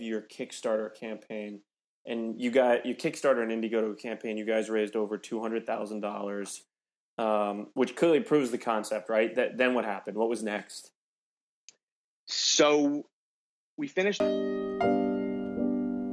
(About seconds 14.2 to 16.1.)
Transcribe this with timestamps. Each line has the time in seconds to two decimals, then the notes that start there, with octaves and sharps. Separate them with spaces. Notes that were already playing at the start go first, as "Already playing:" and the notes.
Already playing: G3 B3 D4 G4 D#5
14.81 G3 B3 D4 G4 F5
15.57 G3 B3 D4 G4